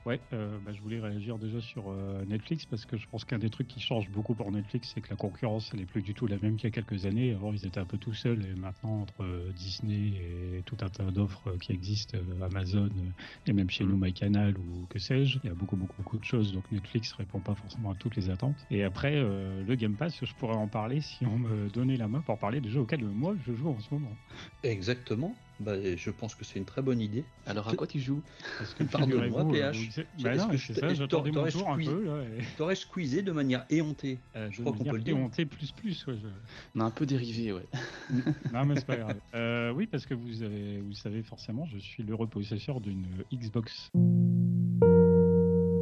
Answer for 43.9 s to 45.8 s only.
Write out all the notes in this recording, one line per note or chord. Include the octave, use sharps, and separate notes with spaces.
A#2 F3
F#2 F3 A#4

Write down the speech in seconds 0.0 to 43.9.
Ouais, euh, bah, je voulais réagir déjà sur euh, Netflix parce que je pense qu'un des trucs qui change beaucoup pour Netflix, c'est que la concurrence, elle est plus du tout la même qu'il y a quelques années. Avant, ils étaient un peu tout seuls et maintenant, entre euh, Disney et tout un tas d'offres euh, qui existent, euh, Amazon euh, et même chez nous, MyCanal ou que sais-je, il y a beaucoup, beaucoup, beaucoup de choses. Donc Netflix répond pas forcément à toutes les attentes. Et après, euh, le Game Pass, je pourrais en parler si on me donnait la main pour parler des jeux auxquels moi je joue en ce moment. Exactement. Bah, je pense que c'est une très bonne idée. Alors, à quoi tu joues Parce que Pardonne-moi, PH. vous- Est-ce Bah non, que mais je ça, j'attendais mon t'aurais tour un squeeze- peu. Là, et... T'aurais squeezé de manière éhontée. Euh, Je crois qu'on peut le dire. T plus plus, ouais, je- On a un peu dérivé, ouais. Non, mais c'est pas grave. Euh, oui, parce que vous, avez, vous savez forcément, je suis l'heureux possesseur d'une Xbox